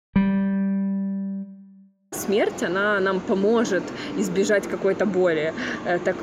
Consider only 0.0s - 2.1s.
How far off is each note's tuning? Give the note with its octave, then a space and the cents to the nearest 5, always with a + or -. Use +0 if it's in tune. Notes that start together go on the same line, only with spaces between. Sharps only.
G3 -5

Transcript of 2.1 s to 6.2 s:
смерть, она нам поможет избежать какой-то боли. Э, так